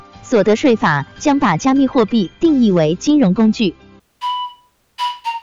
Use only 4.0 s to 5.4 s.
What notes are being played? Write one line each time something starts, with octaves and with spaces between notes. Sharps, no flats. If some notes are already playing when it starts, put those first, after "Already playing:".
B5
B5
A#5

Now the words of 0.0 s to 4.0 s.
所得税法将把加密货币定义为金融工具，